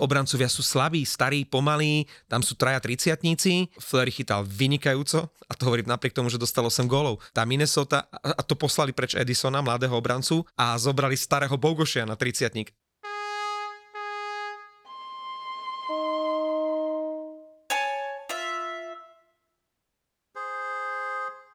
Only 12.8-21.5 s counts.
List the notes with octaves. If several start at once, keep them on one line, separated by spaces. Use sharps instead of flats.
G#4
G#4
C6
D#4
C#5 G#5 A5
F4 E5
G#4 C5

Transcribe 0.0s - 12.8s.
obrancovia sú slabí, starí, pomalí, tam sú traja triciatníci, Fleury chytal vynikajúco a to hovorím napriek tomu, že dostal 8 gólov. Tá Minnesota, a to poslali preč Edisona, mladého obrancu a zobrali starého Bogošia na triciatník.